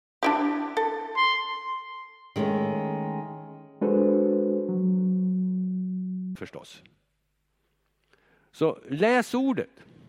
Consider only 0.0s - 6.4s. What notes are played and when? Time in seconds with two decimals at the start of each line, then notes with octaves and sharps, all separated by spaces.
0.23 D4 E4 G4
0.77 A4
1.16 C6
2.36 D#3 G#3 A3 C#4
3.81 G#3 D4 F#4 A4 B4 C5
4.69 F#3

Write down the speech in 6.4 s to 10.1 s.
förstås. Så läs ordet.